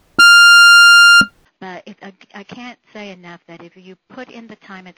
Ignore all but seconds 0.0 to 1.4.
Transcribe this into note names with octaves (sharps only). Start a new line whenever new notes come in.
F6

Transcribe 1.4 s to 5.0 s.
But if, I, I can't say enough that if you put in the time at